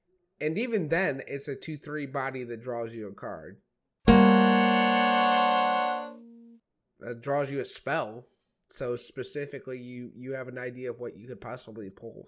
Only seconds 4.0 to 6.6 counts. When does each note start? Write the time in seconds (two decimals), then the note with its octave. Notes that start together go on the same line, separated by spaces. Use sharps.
4.08 G3 A#3 D4 C5 C#5 F#5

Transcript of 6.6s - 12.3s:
that draws you a spell. So specifically, you you have an idea of what you could possibly pull.